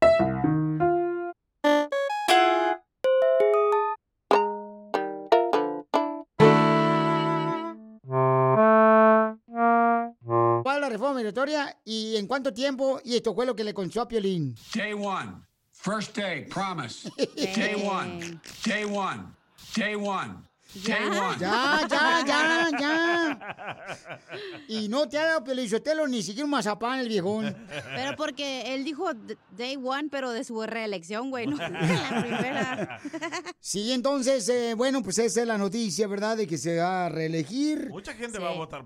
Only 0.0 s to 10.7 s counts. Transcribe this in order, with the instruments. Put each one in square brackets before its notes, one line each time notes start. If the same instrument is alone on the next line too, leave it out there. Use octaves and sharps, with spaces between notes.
[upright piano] E5
C2
D#3
F4
[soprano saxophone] D4
C#5
G#5
[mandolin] E4 G#4 F#5 [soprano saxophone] F4
[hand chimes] C5
E5
G#4
D#6
A5
[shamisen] G#3 C5 A#5
D#3 G3
F4 A#4 E5
D3 F3 B4
D4 E4
[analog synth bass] D#3 [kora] A3 [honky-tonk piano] D4 F#4 A4 [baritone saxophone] E4
[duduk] C3
A3
A#3
A#2